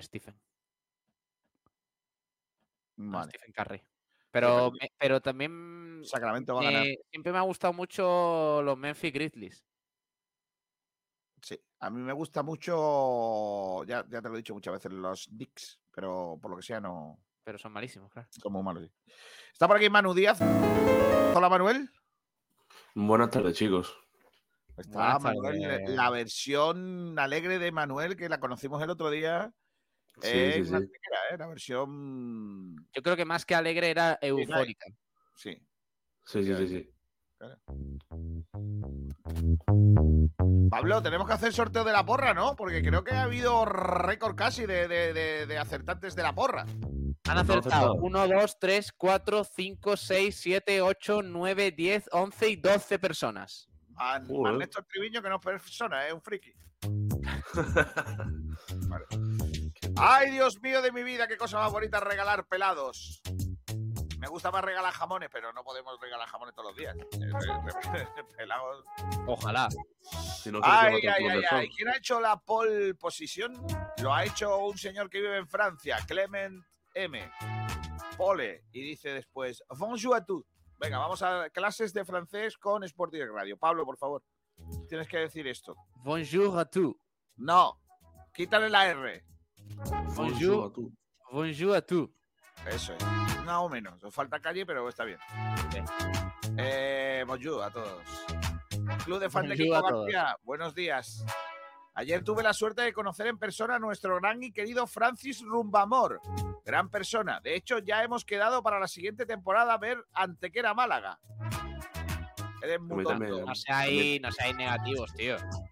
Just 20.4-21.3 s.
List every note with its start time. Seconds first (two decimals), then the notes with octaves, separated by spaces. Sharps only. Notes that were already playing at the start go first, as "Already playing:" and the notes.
Already playing: A1 G#2 F#3 A3 C#4 E5
20.63 G#4
20.75 A4
20.87 C5
21.00 C#5
21.11 D#5